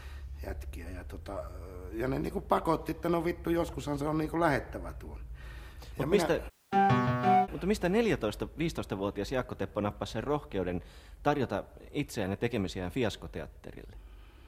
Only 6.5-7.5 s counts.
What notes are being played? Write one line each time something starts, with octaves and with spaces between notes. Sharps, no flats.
G3 G5
B2
B2
G3 F#5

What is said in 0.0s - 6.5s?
jätkiä. Ja, tota, ja ne niinku pakotti, että no vittu, joskushan se on niinku lähettävä tuon. Mutta mistä, minä...